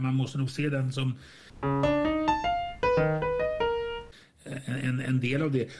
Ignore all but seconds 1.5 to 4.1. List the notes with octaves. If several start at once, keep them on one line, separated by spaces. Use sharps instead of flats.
C#3
D4
D#4
A5
F5
B4
D#3
B4
D#5
A#4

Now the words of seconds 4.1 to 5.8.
Eh, en, en del av det.